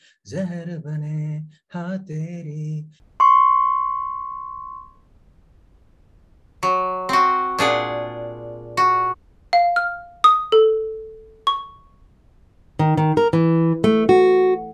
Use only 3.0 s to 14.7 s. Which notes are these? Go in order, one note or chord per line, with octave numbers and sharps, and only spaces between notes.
C6 C#6
F#3
C4 F#4
A#2 D4 G#4 F#5
F#4
F5
F6
D#6
A4
C#6
D#3
D#3
A#4
E3
A3
F#4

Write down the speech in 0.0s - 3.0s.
जहर बने हाँ तेरी